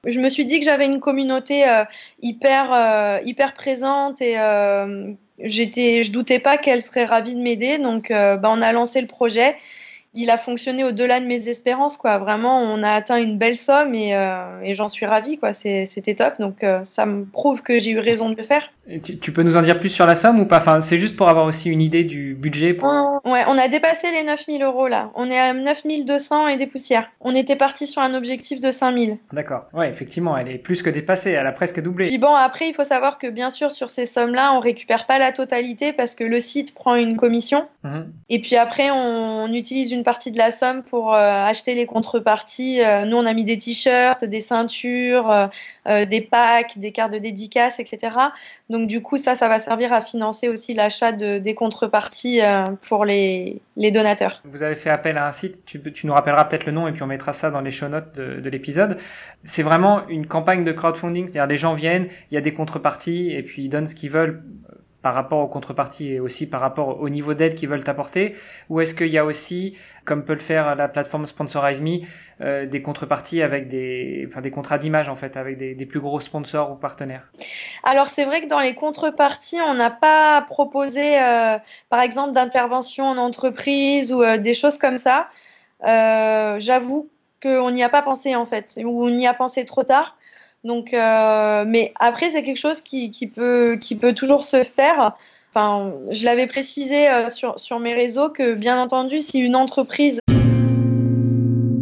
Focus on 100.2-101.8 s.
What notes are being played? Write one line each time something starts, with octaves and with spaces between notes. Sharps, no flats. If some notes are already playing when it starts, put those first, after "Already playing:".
A#2 C#3 C4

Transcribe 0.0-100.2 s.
Je me suis dit que j'avais une communauté euh, hyper, euh, hyper présente et euh, j'étais, je doutais pas qu'elle serait ravie de m'aider. Donc, bah, on a lancé le projet il a fonctionné au-delà de mes espérances, quoi. Vraiment, on a atteint une belle somme et, euh, et j'en suis ravie, quoi. C'était top, donc euh, ça me prouve que j'ai eu raison de le faire. tu, peux nous en dire plus sur la somme ou pas? Enfin, c'est juste pour avoir aussi une idée du budget. Pour... ouais, on a dépassé les 9000 euros là. On est à 9200 et des poussières. On était parti sur un objectif de 5000. D'accord. Ouais, effectivement, elle est plus que dépassée. Elle a presque doublé. Puis bon, après, il faut savoir que bien sûr, sur ces sommes-là, on récupère pas la totalité parce que le site prend une commission. Mhm. Et puis après, on utilise une partie de la somme pour euh, acheter les contreparties. Euh, nous, on a mis des t-shirts, des ceintures, euh, des packs, des cartes de dédicace, etc. Donc, du coup, ça, ça va servir à financer aussi l'achat de, des contreparties pour les, les, donateurs. Vous avez fait appel à un site, tu, tu nous rappelleras peut-être le nom et puis on mettra ça dans les show notes de, de l'épisode. C'est vraiment une campagne de crowdfunding, c'est-à-dire les gens viennent, il y a des contreparties et puis ils donnent ce qu'ils veulent par rapport aux contreparties et aussi par rapport au niveau d'aide qu'ils veulent apporter Ou est-ce qu'il y a aussi, comme peut le faire la plateforme Sponsorize Me, euh, des contreparties avec des, enfin, des contrats d'image en fait, avec des, des, plus gros sponsors ou partenaires? Alors c'est vrai que dans les contreparties, on n'a pas proposé, euh, par exemple, d'intervention en entreprise ou euh, des choses comme ça. J'avoue qu'on n'y a pas pensé en fait, ou on y a pensé trop tard. Donc, euh, mais après, c'est quelque chose qui, peut, qui peut toujours se faire. Enfin, je l'avais précisé euh, sur, sur mes réseaux que, bien entendu, si une entreprise